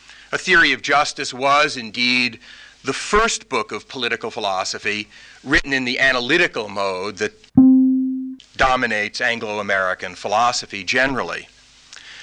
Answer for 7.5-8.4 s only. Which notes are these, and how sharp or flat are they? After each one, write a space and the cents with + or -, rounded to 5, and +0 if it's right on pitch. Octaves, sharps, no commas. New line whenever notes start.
C4 -5